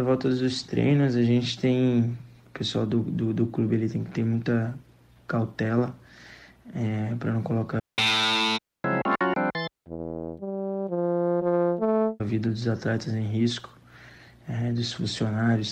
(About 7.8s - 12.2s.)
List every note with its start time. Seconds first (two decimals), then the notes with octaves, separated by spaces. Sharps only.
7.99 A2
8.84 C#3 F3 F#3 G#3 C4 E4
9.05 G3 A3 C4 C#4 F4
9.21 F#3 C#4 F4 F#4
9.36 F3 G3 C4 D4
9.55 E3 C6 A6
9.88 E2
10.40 G3
10.89 F3
11.42 F3
11.79 A3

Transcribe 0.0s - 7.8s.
volta dos treinos, a gente tem. O pessoal do, do, do clube ele tem que ter muita cautela é, para não colocar